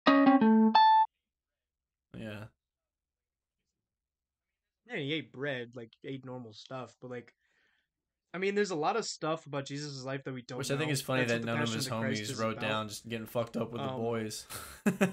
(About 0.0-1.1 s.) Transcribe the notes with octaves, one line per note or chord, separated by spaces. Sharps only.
C#4 D#5
C4 C#4
A3
A5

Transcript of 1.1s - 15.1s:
Yeah. Yeah, he ate bread, like ate normal stuff, but like, I mean, there's a lot of stuff about Jesus' life that we don't. Know. Which I think is funny That's that none of his homies wrote about. down just getting fucked up with the Um, boys.